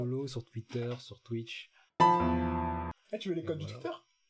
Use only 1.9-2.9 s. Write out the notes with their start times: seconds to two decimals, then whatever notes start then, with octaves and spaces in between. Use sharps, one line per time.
2.00 F3 A5 B5
2.20 E2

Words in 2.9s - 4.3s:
Eh, tu veux les codes du. Twitter?